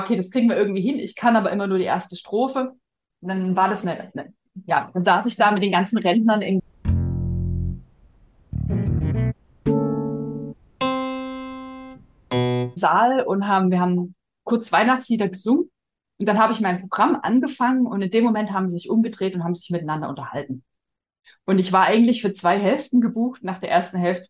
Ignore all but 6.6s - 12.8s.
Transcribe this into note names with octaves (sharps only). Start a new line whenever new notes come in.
F1 F2
D1
A#2 F3 G3 G#3
F#1 D#2 A#2
F#2 A2 C3 D#3
B1 B2 A3
D3 A3 A#3 C#4 A4
C4
B2